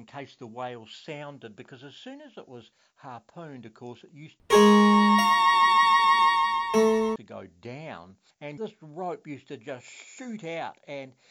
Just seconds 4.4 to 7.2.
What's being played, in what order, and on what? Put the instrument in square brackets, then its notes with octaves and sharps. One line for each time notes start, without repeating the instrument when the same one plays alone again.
[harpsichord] G#3 G#4 A#4 [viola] A#5 C#6
[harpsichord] F5
A3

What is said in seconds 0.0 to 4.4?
case the whale sounded, because as soon as it was harpooned, of course, it used